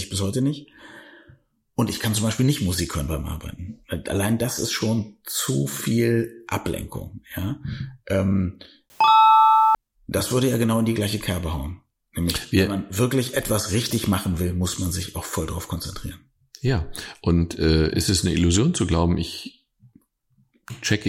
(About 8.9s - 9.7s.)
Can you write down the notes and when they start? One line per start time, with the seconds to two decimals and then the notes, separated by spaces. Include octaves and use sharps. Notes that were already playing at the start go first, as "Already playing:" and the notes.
9.00 A5
9.04 D6
9.08 E6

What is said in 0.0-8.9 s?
ich bis heute nicht. Und ich kann zum Beispiel nicht Musik hören beim Arbeiten. Allein das ist schon zu viel Ablenkung. Ja, ähm,